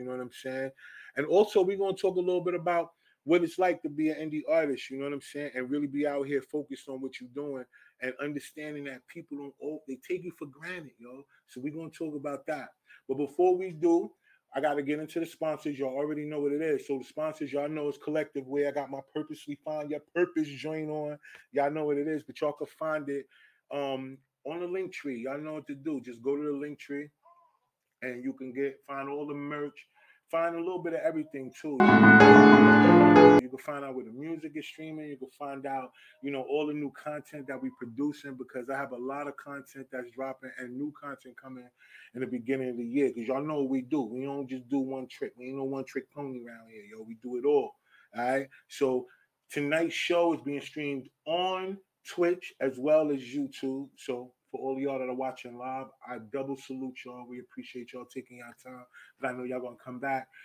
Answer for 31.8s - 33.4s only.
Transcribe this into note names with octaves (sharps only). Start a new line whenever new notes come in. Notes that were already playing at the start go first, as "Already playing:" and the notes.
Already playing: G#3 F#4
A2
A2
D4 G#4
A2
A2
D4
F3
D4
B3 G#4